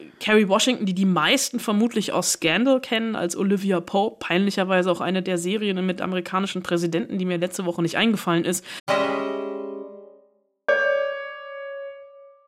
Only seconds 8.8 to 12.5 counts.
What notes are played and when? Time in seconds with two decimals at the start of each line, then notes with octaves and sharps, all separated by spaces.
8.88 G3 G#3 C#4 D#5 E5
10.68 C#5 D5 D6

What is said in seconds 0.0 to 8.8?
Carrie Washington, die die meisten vermutlich aus Scandal kennen, als Olivia Pope, peinlicherweise auch eine der Serien mit amerikanischen Präsidenten, die mir letzte Woche nicht eingefallen ist,